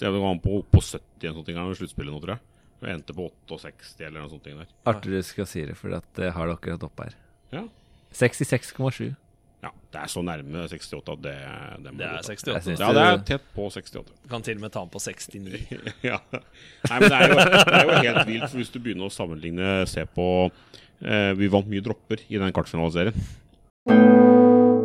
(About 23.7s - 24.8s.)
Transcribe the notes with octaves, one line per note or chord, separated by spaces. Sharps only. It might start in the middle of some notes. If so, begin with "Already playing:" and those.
A2 B3 D#4 G5